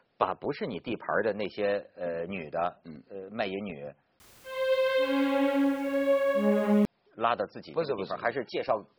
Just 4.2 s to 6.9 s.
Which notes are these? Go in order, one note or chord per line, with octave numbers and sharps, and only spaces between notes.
C5
C#4
C#5
G#3